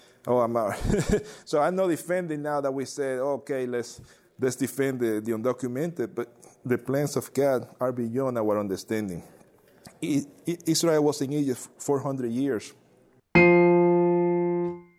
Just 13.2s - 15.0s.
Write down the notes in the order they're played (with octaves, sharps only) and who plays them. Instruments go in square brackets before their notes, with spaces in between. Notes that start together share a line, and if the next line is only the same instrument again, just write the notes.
[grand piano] F3 C7 D#7